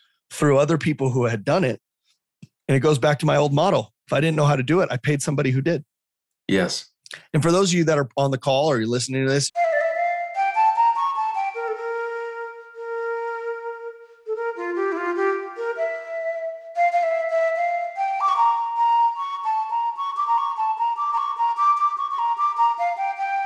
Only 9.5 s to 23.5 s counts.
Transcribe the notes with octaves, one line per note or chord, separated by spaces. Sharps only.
F5
E5
D5
E5
F5
G5
A5
A#5
C#6
A5
G5
A#4
A4
A#4
A#4
A4
A#4
F4
G4
E4
F4
G4
A#4
E5
F5
F5
E5
E5
F5
G5
D6
C#6
A#5
A#5
C#6
A5
A#5
C#6
D6
A#5
C#6
A5
A#5
D6
A#5
C#6
A#5
D6
D6
C#6
C#6
A#5
D6
A#5
F5
G5
G5